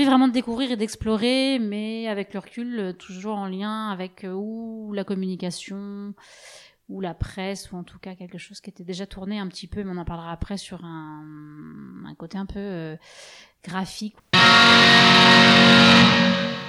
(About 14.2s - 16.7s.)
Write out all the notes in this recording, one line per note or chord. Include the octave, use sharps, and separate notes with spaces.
F#3 A#3